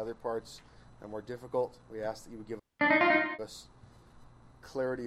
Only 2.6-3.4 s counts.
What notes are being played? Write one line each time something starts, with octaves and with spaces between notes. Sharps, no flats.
D4
D#4
F4
D#4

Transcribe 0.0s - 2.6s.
other parts are more difficult. We ask that you would give